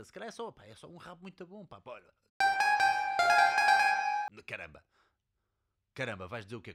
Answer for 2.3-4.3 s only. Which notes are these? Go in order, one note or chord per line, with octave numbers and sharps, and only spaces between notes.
G5
G#5
G5
F5
G#5
G5
G#5
G5
G#5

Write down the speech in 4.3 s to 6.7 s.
caramba. Caramba, vais dizer o quê?